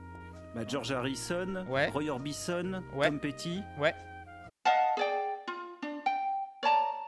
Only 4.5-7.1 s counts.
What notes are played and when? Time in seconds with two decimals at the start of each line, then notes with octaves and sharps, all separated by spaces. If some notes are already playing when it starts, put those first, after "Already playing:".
4.65 D#5 F5 F#5 A5
4.97 G#4 D5 G5
5.48 F4
5.82 D4
6.06 G5
6.63 C#5 D5 A5 A#5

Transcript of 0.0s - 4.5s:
Bah, George Harrison, Ouais. Roy Orbison, Ouais. Tom Petty, Ouais.